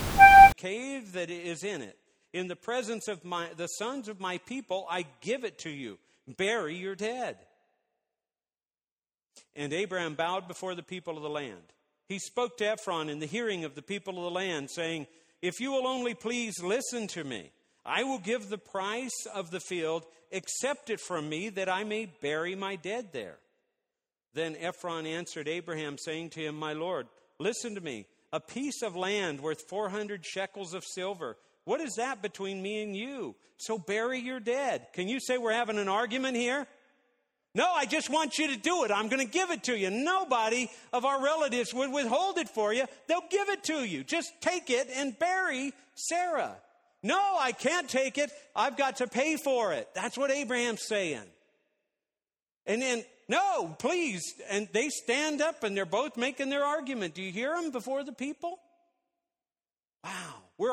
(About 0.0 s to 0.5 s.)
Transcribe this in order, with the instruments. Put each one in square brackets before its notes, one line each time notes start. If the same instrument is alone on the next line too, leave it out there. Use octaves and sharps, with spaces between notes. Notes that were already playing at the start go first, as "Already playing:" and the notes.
[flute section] G5